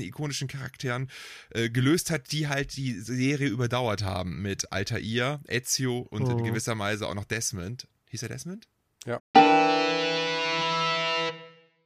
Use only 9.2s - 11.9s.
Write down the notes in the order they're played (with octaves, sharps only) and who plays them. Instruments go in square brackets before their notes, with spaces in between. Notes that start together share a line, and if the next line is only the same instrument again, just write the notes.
[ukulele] D4 A#4 G5 [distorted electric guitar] B4 E5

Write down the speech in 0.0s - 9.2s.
ikonischen Charakteren äh, gelöst hat, die halt die Serie überdauert haben mit Altair, Ezio und oh. in gewisser Weise auch noch Desmond. Hieß er Desmond? Ja.